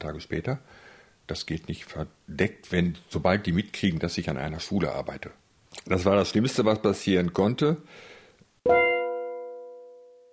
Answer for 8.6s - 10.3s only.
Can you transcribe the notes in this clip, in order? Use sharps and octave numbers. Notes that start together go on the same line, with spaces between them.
B4 F5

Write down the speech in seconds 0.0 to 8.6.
Tage später. Das geht nicht verdeckt, wenn, sobald die mitkriegen, dass ich an einer Schule arbeite. Das war das Schlimmste, was passieren konnte.